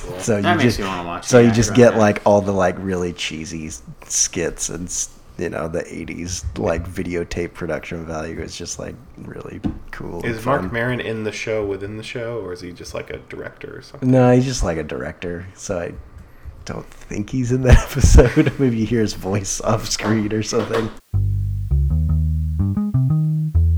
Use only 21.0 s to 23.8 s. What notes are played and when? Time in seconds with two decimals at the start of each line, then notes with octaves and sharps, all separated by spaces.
21.14 G1
21.71 C#2
21.90 D#2
22.09 D#2
22.60 G2
22.77 G#3
22.94 C3
23.10 D#3
23.55 E2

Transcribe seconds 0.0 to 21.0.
so That you makes just me wanna watch so you just get right. like all the like really cheesy skits and you know the 80s like videotape production value is just like really cool and Is Marc fun. Maron in the show within the show, or is he just like a director or something? no he's just like a director so i don't think he's in that episode maybe you hear his voice off screen or something